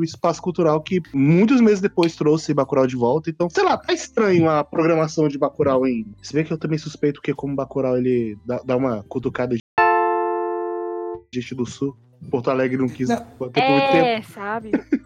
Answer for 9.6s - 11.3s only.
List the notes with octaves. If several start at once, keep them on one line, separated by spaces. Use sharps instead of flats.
F4 A4 A5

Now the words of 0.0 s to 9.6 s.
espaço cultural que muitos meses depois trouxe Bacurau de volta. Então, sei lá, tá estranho a programação de Bacurau em. Se bem que eu também suspeito que como Bacurau ele dá, dá uma cutucada de